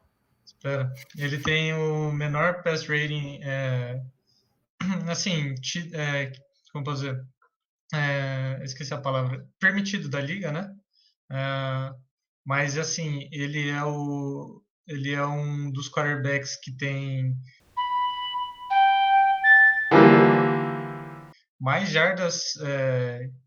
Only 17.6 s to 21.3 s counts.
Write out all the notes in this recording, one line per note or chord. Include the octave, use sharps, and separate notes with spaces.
B5
G5
A6
D3 E3 F3 G3 A#3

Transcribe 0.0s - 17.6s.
Espera. Ele tem o menor pass rating, é, assim, é, como posso dizer? é, esqueci a palavra, permitido da liga, né? É, mas assim, ele é o ele é um dos quarterbacks que tem